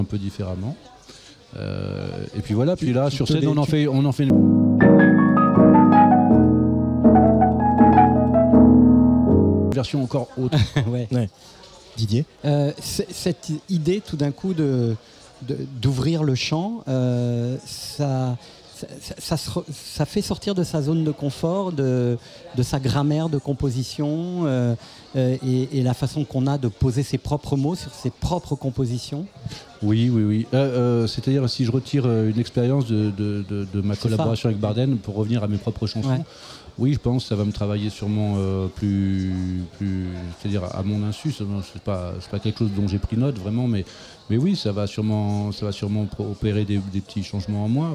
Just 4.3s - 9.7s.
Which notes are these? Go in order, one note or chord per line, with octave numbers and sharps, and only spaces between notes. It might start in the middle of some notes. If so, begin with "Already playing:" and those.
Already playing: G#2 D#3 F#3 B3 D#4
G#2 D#3 F#3 B3 D#4 A6
G#6
C#6
D#6
G#2 D#3 F#3 B3 D#4 C#6
A5
G#5
F#5
E2 B2 A3 D#4
E2 B2 A3 D#4 D#5
F#5
E5
F#5
G#5
E2 B2 A3 D#4 G#5
G#5
F#5
D#5
E5
E2 B2 A3 D#4
F#2 D#3 G#3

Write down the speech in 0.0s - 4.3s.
un peu différemment. Euh, et puis voilà, puis là, sur scène, on en, fait, on en fait une